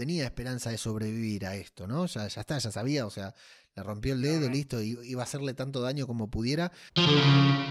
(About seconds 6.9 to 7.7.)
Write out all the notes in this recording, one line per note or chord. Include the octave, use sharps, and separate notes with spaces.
F3
D3
C#3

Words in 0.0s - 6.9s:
tenía esperanza de sobrevivir a esto, ¿no? Ya, ya está, ya sabía, o sea, le rompió el dedo, listo, y iba a hacerle tanto daño como pudiera,